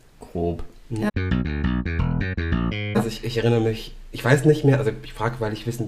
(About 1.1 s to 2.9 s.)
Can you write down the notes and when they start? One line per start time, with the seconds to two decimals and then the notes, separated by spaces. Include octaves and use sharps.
1.16 F#2
1.31 B1
1.45 D2
1.64 B1
1.85 E2
1.99 E1
2.20 F#2
2.37 E2
2.52 A#1
2.71 G#2